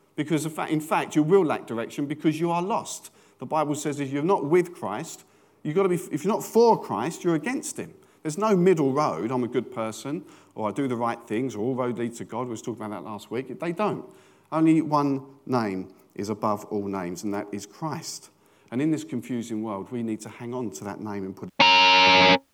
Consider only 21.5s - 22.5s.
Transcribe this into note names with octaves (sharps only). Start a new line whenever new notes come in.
C#4 A#4